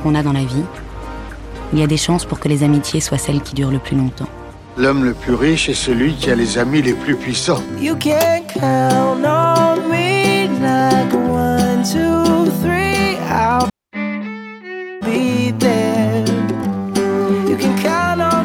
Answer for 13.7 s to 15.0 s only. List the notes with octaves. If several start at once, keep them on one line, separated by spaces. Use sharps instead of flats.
G#3 D4
A4
F#4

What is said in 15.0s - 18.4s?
be there. You can count on